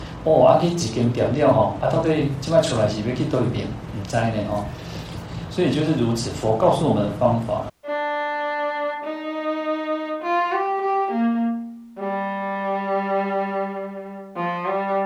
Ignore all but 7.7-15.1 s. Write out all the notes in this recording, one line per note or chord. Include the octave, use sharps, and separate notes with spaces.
D4
D#4
F4
G4
G4
A#3
G3
F3
G3